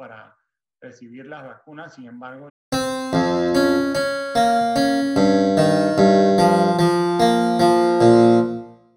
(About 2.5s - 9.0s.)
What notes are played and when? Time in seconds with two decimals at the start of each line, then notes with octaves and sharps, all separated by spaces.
2.73 C4
3.13 F2
3.55 C#4
3.95 C#4
4.35 A#3
4.76 C#4
5.16 G2
5.57 D#3
5.98 G2
6.38 F3
6.79 F3
7.20 A#3
7.60 F3
8.01 A#2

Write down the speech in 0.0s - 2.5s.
para recibir las vacunas, sin embargo